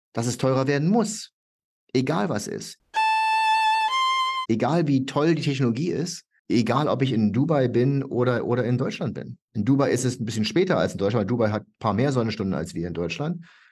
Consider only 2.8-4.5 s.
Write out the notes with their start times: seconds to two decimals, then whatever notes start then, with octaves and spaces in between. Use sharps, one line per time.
2.94 A5
3.90 C6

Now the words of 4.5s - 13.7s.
Egal wie toll die Technologie ist. Egal ob ich in Dubai bin oder, oder in Deutschland bin. In Dubai ist es ein bisschen später als in Deutschland. Dubai hat ein paar mehr Sonnenstunden als wir in Deutschland.